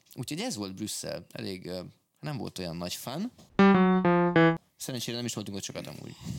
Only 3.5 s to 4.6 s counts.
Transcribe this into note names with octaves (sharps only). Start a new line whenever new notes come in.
G3
F#3
F3
E3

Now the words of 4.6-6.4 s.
Szerencsére nem is voltunk ott sokat amúgy.